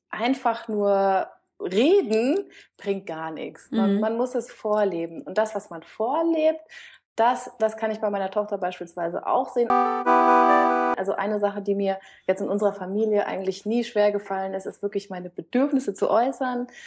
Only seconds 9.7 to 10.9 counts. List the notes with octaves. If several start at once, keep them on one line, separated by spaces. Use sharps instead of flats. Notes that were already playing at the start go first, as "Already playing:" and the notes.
Already playing: B3 G4
A4
B3 E4 G4 B4
B4
D5
B4